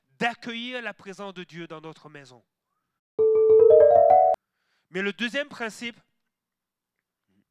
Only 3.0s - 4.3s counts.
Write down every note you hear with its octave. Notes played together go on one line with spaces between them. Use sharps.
A4
A4
A4
A#4
D#5
D5
F5
E5
F#5